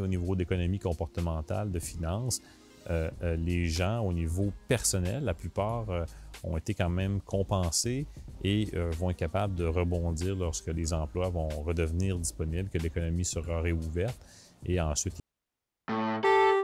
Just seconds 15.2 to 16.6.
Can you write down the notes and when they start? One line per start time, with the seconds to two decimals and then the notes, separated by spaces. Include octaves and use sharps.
15.89 A2
16.24 G4 A4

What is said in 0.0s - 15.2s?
au niveau d'économie comportementale, de finances, euh, euh, les gens, au niveau personnel, la plupart ont été quand même compensés et euh, vont être capables de rebondir lorsque les emplois vont redevenir disponibles, que l'économie sera réouverte. Et ensuite,